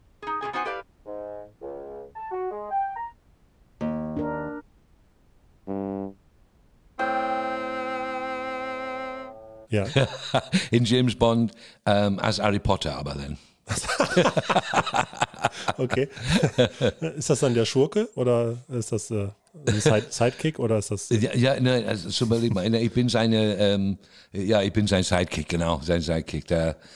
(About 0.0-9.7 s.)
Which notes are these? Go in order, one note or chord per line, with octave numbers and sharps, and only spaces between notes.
D#4 G#4
B2 F#4 G#4 G#5
B3 D#4 F#4 C5 F#5 G#5
E4 G4 A4 B4 D5 F5
G#2
C#2
A5
F#4
G#3
G5
A#5
D#2
D4 A#4
G2
A2 C4 G5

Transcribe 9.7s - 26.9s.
Ja. in James Bond ähm, als Harry Potter aber dann. Okay. ist das dann der Schurke oder ist das äh, Side Sidekick oder ist das? Ja, ja nein, also, ich bin seine, ähm, ja, ich bin sein Sidekick, genau, sein Sidekick, der,